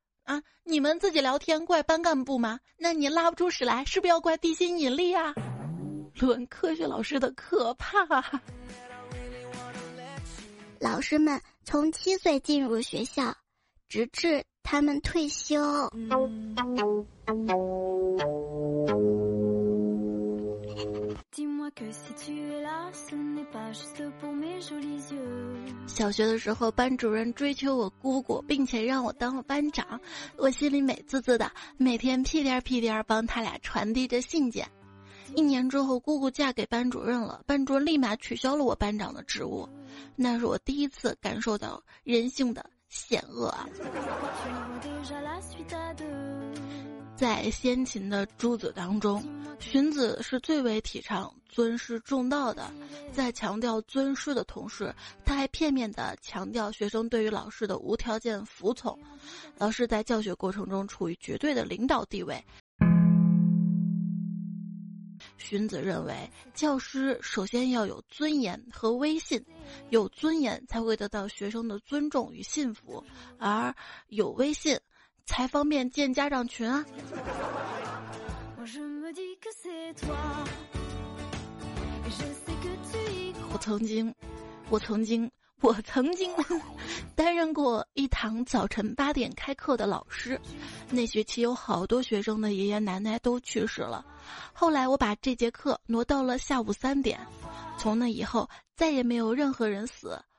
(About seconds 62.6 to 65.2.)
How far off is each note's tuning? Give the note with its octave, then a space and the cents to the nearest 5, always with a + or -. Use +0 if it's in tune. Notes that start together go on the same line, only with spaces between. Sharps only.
F3 -40 G#3 +0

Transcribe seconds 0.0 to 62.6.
啊，你们自己聊天怪班干部吗？那你拉不出屎来，是不是要怪地心引力啊？论科学老师的可怕。”老师们从七岁进入学校，直至他们退休。小学的时候，班主任追求我姑姑，并且让我当了班长，我心里美滋滋的，每天屁颠屁颠帮他俩传递着信件。一年之后，姑姑嫁给班主任了，班主任立马取消了我班长的职务。那是我第一次感受到人性的险恶啊！在先秦的诸子当中，荀子是最为提倡尊师重道的。在强调尊师的同时，他还片面地强调学生对于老师的无条件服从。老师在教学过程中处于绝对的领导地位。